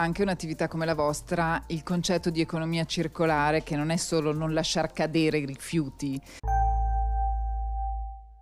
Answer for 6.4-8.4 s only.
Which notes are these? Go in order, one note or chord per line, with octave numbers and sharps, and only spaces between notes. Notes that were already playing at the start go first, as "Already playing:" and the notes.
A1 G5